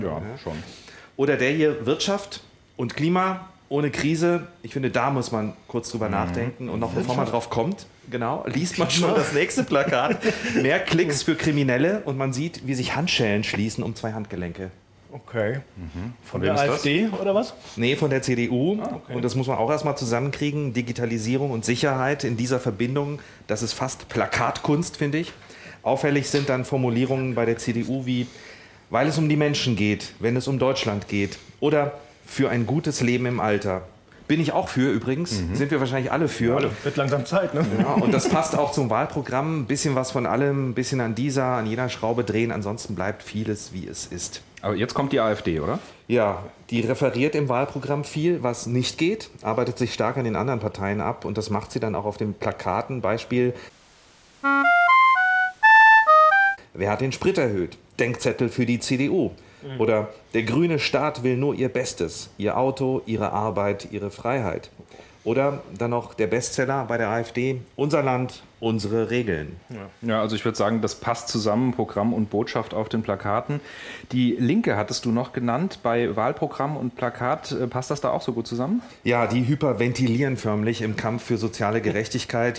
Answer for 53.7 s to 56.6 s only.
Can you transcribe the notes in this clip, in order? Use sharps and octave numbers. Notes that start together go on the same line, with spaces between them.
C#4
F5
C6
F#5
A5
D#5
G5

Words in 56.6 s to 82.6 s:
wer hat den Sprit erhöht? Denkzettel für die CDU. Oder der grüne Staat will nur ihr Bestes, ihr Auto, ihre Arbeit, ihre Freiheit. Oder dann noch der Bestseller bei der AfD, unser Land, unsere Regeln. Ja, also ich würde sagen, das passt zusammen, Programm und Botschaft auf den Plakaten. Die Linke hattest du noch genannt, bei Wahlprogramm und Plakat, äh, passt das da auch so gut zusammen? Ja, die hyperventilieren förmlich im Kampf für soziale Gerechtigkeit.